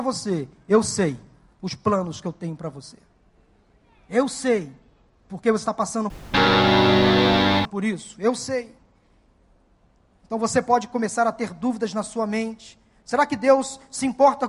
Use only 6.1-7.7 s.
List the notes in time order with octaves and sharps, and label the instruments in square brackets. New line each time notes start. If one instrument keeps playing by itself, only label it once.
[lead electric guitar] G2 [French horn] B2 [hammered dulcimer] C#4 A#4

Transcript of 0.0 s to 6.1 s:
você: Eu sei os planos que eu tenho para você. Eu sei porque você está passando